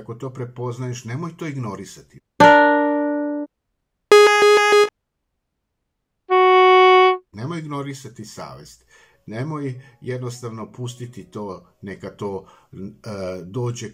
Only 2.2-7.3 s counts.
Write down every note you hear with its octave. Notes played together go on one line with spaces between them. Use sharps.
D4 A#4
G#4
F#4